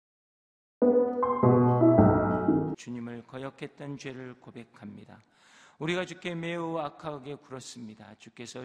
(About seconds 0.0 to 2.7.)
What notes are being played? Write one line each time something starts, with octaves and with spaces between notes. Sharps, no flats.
B3
C6
B2
E4
B1
D#3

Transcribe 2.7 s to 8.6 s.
주님을 거역했던 죄를 고백합니다. 우리가 주께 매우 악하게 굴었습니다. 주께서